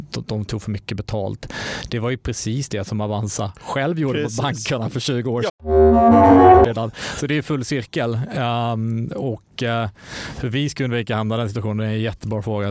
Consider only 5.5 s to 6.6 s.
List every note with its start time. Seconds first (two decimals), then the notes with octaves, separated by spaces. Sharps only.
5.62 D#2
5.92 A#3
6.10 G2
6.23 F#2
6.38 F#4
6.51 D#2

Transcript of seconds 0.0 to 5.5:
de tog för mycket betalt. Det var ju precis det som Avanza själv gjorde precis. mot bankerna för 20 år ja.